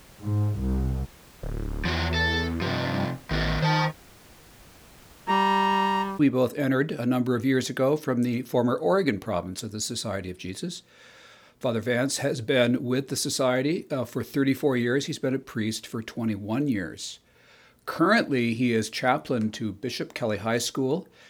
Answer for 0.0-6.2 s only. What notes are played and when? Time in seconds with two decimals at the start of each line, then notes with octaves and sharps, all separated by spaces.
0.21 G#2
0.59 C2
1.43 D1
1.85 E2 F3 F#4
2.14 A4
2.62 G2 C3 F3
3.31 A1 D#3 B3
3.62 D#3 C5 A5
5.28 G3 A#5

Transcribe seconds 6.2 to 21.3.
We both entered a number of years ago from the former Oregon province of the Society of Jesus. Father Vance has been with the Society uh, for 34 years. He's been a priest for 21 years. Currently, he is chaplain to Bishop Kelly High School